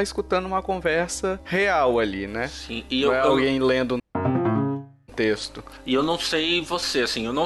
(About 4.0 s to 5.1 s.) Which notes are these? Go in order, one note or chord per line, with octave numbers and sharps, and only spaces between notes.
F#2
C3
F3
A2
C#3